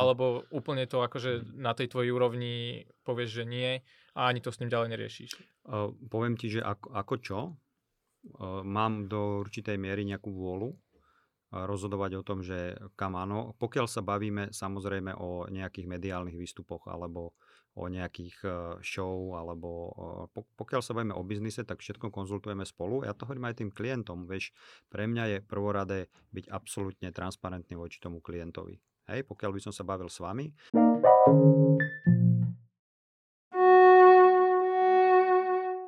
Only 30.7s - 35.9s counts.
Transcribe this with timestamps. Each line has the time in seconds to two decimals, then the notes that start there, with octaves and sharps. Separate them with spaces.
30.74 A#3 D#4 A#4 D5 F5
31.04 C5 D5 D#5 F#5 B5
31.26 D3 D#3 C#4 G#4 A#4 C5
31.80 A6
32.07 A#2 F3
33.56 F#4
34.62 F#4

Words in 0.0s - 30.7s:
alebo úplne to akože na tej tvojej úrovni povieš, že nie a ani to s ním ďalej neriešiš? Uh, poviem ti, že ako, ako čo? Mám do určitej miery nejakú vôľu rozhodovať o tom, že kam áno. Pokiaľ sa bavíme samozrejme o nejakých mediálnych výstupoch alebo o nejakých e, show alebo pokiaľ sa bavíme o biznise, tak všetko konzultujeme spolu. Ja to hovorím aj tým klientom. Vieš, pre mňa je prvoradé byť absolútne transparentný voči tomu klientovi. Hej, pokiaľ by som sa bavil s vami